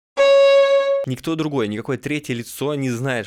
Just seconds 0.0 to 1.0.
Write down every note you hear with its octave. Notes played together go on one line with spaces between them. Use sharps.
C#5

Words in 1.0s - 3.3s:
никто другой, никакое третье лицо не знает,